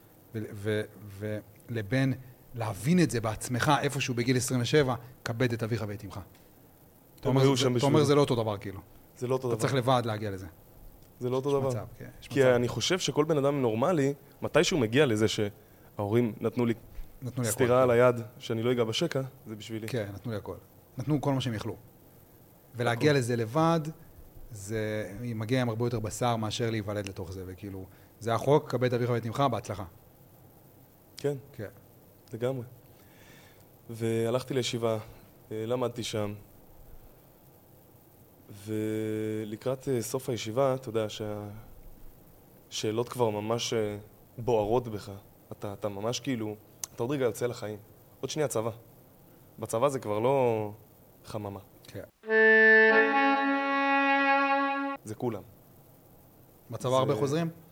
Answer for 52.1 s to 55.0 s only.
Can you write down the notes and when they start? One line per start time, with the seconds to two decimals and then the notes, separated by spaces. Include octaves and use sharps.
52.26 A3
52.91 A3 C#4
53.14 C#4
53.36 C#4